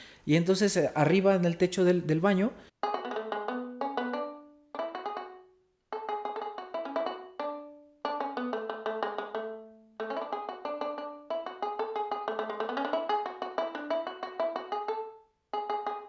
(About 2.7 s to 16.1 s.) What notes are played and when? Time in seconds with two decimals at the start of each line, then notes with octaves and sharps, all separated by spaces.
2.83 G#4
2.94 F#4
3.05 B3
3.11 G#3
3.16 A3
3.32 G#3
3.48 B3
3.81 C#4
3.97 B3
4.13 D4
4.75 D4
4.79 E4
4.95 F#4
5.06 G#4
5.17 F#4
5.92 A4
6.09 G#4
6.25 G#4
6.36 A4
6.42 G#4
6.58 F#4
6.74 E4
6.85 C#4
6.96 E4
7.06 F#4
7.39 D4
8.05 D4
8.20 C#4
8.37 B3
8.53 A3
8.70 A3
8.86 A3
9.03 G#3
9.18 G#3
9.35 A3
10.00 A3
10.10 C#4
10.17 E4
10.21 D4
10.32 G#4
10.49 F#4
10.65 D4
10.81 D4
10.98 D4
11.30 E4
11.46 F#4
11.62 G#4
11.79 A4
11.96 G#4
12.11 G#4
12.28 A3
12.39 A3
12.50 G#3
12.60 A3
12.69 B3
12.77 C#4
12.85 D4
12.93 E4
13.09 G#4
13.26 F#4
13.42 F#4
13.58 E4
13.75 D4
13.90 E4
14.07 F#4
14.23 F#4
14.40 E4
14.56 F#4
14.72 G#4
14.88 A4
15.53 G#4
15.70 G#4
15.86 G#4